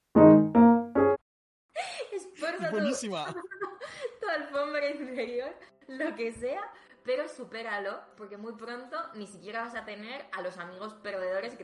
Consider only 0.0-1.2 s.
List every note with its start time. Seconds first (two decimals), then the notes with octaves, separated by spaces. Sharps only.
0.15 D#3 G#3 D#4
0.55 A#3
0.95 C#4 G#4